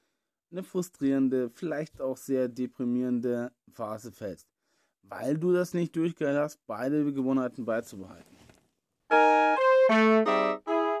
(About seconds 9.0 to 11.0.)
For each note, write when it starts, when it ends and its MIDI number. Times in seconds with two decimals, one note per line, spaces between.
9.11 9.56 63
9.11 9.56 70
9.11 9.56 80
9.57 9.85 72
9.89 10.20 57
10.26 10.52 55
10.26 10.52 60
10.26 10.52 63
10.26 10.52 68
10.26 10.52 74
10.26 10.52 76
10.67 10.96 64
10.67 10.96 68